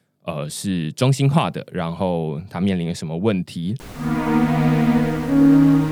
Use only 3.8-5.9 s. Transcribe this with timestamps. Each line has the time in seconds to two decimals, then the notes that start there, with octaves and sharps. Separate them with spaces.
3.93 D#3 A#3 B3
5.26 D#3 C#4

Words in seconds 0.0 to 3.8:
呃，是中心化的，然后它面临了什么问题？